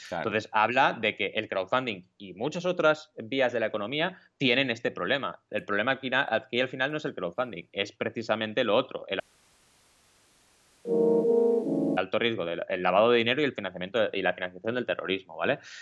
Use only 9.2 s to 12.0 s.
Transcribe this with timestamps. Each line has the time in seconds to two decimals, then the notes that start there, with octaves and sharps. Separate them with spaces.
10.86 E3 F#3 A3 D#4 A#4
11.23 A3 B3 G#4 A#4
11.62 D#3 F3 A3 C#4 D4 E4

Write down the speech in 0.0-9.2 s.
Entonces, habla de que el crowdfunding y muchas otras vías de la economía tienen este problema. El problema aquí, aquí al final no es el crowdfunding, es precisamente lo otro, el